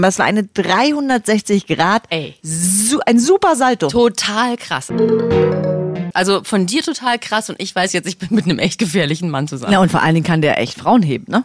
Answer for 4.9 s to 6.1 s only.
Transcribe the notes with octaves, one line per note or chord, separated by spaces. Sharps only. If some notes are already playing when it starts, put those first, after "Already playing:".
Already playing: C3 F3 A#3
A4
A4
A#4
G2 D#3 F#3 A#4
B4
C#5
C#5
F3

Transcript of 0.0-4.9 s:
Aber es war eine 360 Grad, Ey. su ein super Salto. Total krass.